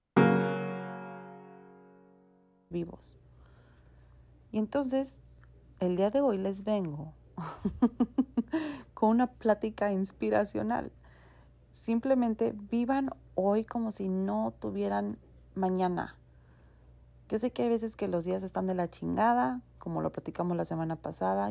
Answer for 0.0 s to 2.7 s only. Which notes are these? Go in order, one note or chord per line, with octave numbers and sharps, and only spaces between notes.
C#3 F#3 A#3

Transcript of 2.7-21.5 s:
vivos. Y entonces, el día de hoy les vengo con una plática inspiracional. Simplemente vivan hoy como si no tuvieran mañana. Yo sé que hay veces que los días están de la chingada, como lo platicamos la semana pasada.